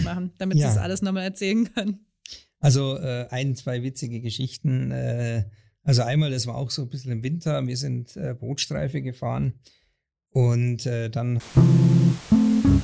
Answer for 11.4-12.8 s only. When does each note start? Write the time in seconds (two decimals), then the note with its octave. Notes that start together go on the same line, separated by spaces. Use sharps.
11.57 C3 E3 F3
12.32 A3 C4
12.65 C#2 G2 C#4